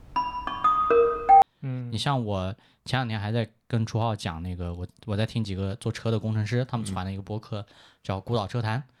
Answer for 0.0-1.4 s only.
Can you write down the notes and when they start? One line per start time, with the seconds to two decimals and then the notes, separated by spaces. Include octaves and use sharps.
0.16 B5
0.47 C#6
0.64 D#6
0.90 A#4
1.29 G5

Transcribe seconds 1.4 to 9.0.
嗯你像我前两天还在跟初浩讲那个，我我在听几个做车的工程师他们传的一个播客，叫《孤岛车谈》。